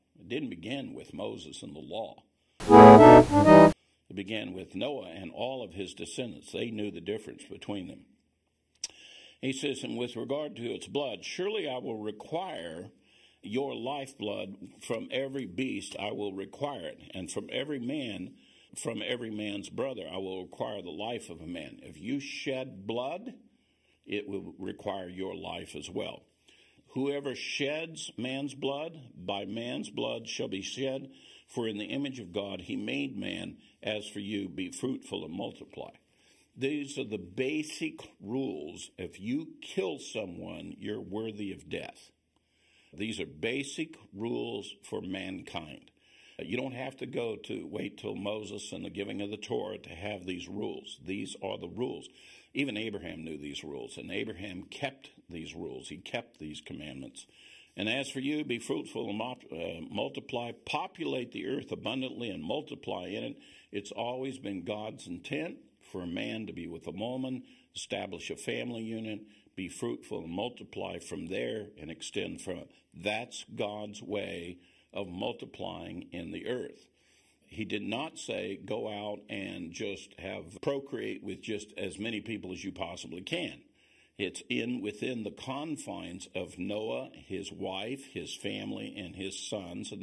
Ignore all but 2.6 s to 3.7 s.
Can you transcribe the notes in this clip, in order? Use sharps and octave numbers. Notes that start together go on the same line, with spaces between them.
A2 A3 B3 E4 G#4
B2 D4 D#4 A4 E5
G#2 D4
E3 G3 D#4 D#5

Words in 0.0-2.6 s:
It didn't begin with Moses and the law.